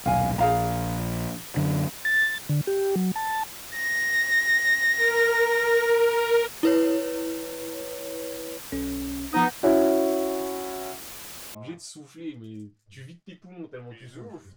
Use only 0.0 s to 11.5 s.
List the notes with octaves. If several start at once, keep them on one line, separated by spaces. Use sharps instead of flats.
D#1 B1 F5 G#5
A#1 G#4 F5 A#5
F#2 D3
A6
D3
G4
F#3
A5
A#6
A#4
E4 B4 C#5
B1 C#4
F3 B3 D#4 D#6
C#4 E4 F#4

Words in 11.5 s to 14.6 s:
obligé de souffler, mais tu vides tes poumons tellement Mais tu souffles.